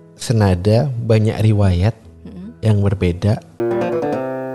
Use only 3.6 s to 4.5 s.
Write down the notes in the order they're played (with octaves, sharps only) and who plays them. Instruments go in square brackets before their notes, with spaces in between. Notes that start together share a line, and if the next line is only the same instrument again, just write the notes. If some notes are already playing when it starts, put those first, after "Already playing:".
Already playing: [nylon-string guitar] A#2
G3
F3
E3
D3
C3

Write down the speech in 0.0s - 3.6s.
senada, banyak riwayat yang berbeda,